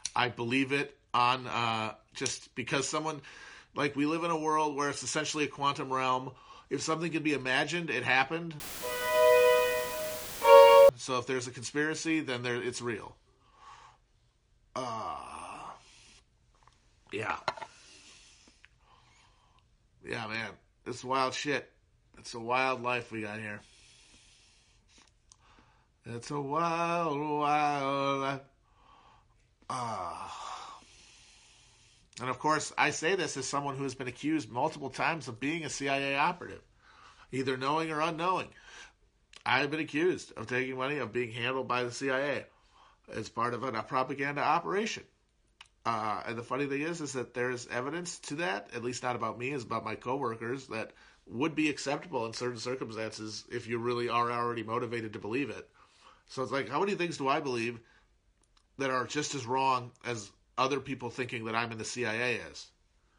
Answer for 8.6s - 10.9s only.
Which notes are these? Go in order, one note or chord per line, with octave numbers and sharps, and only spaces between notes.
B4 D#5
A#4 C#5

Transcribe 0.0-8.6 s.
I believe it on uh, just because someone like we live in a world where it's essentially a quantum realm. If something can be imagined, it happened.